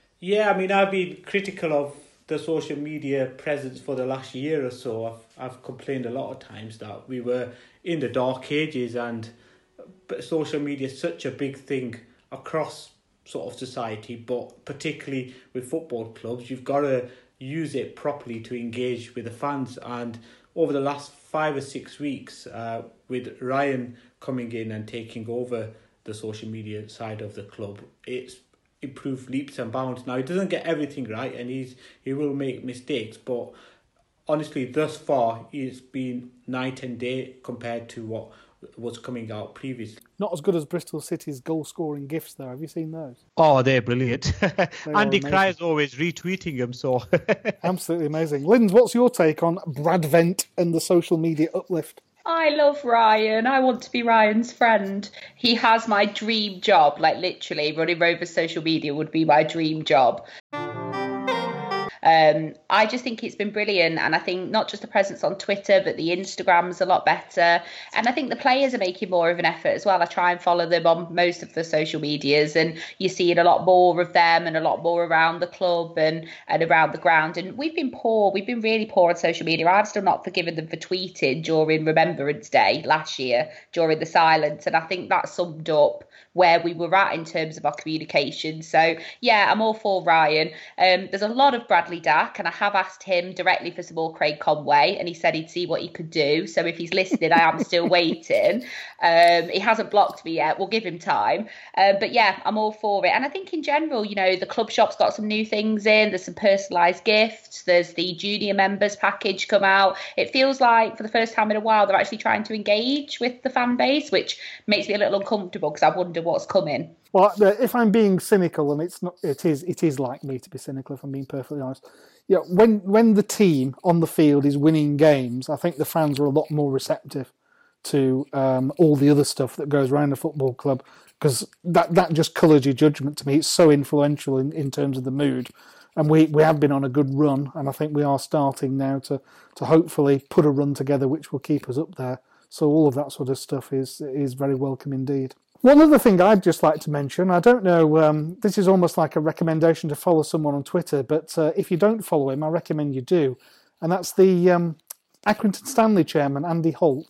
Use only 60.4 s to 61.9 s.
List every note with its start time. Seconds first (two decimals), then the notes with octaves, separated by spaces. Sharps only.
60.53 A#2 D3 D4
60.73 C3 F3
60.93 G3 C4 G4
61.12 G3 C4
61.28 C5
61.32 F3 A#3 A#4
61.52 D3 G3
61.71 G4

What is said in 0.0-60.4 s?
Yeah, I mean, I've been critical of the social media presence for the last year or so, I've, I've complained a lot of times that we were in the dark ages and but social media is such a big thing across sort of society, but particularly with football clubs, you've got to use it properly to engage with the fans. And over the last five or six weeks, uh, with Ryan coming in and taking over the social media side of the club, it's improve leaps and bounds. Now he doesn't get everything right, and he's he will make mistakes, but honestly, thus far he's been night and day compared to what was coming out previously. Not as good as Bristol City's goal scoring gifts, though. Have you seen those? Oh, they're brilliant. they Andy Cry is always retweeting them, so absolutely amazing. Linz, what's your take on Brad Vent and the social media uplift? I love Ryan. I want to be Ryan's friend. He has my dream job. Like literally, running Rovers social media would be my dream job.